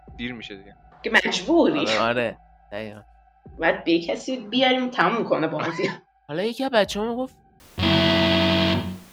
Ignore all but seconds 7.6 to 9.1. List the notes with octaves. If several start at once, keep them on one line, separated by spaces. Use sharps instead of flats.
F#2 E4